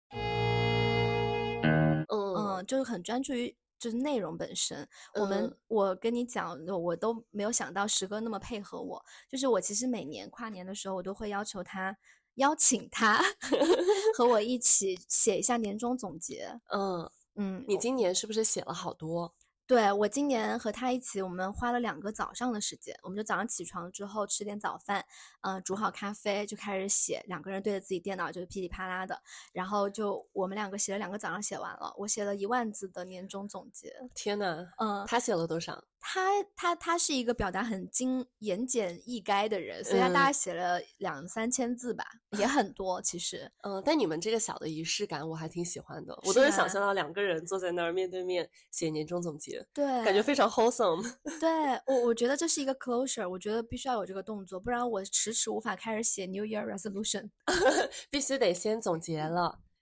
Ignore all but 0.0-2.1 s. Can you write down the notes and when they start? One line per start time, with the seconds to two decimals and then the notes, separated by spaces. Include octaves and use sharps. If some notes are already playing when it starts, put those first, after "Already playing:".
0.14 A#1 A#3 G#4
1.64 D#2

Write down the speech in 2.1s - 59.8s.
嗯嗯，就是很专注于就是内容本身。我们嗯我跟你讲，我都没有想到石哥那么配合我。就是我其实每年跨年的时候，我都会要求他邀请他和我一起写一下年终总结。嗯，嗯，你今年是不是写了好多？对我今年和他一起，我们花了两个早上的时间，我们就早上起床之后吃点早饭，呃，煮好咖啡就开始写，两个人对着自己电脑就是噼里啪啦的，然后就我们两个写了两个早上写完了，我写了一万字的年终总结，天呐，嗯，他写了多少？他他他是一个表达很精言简意赅的人，所以他大概嗯写了两三千字吧，也很多其实。嗯，但你们这个小的仪式感我还挺喜欢的，我都能想象到两个人坐在那儿面对面写年终总结，对，感觉非常 wholesome。对 我我觉得这是一个 closure，我觉得必须要有这个动作，不然我迟迟无法开始写 New Year resolution。必须得先总结了，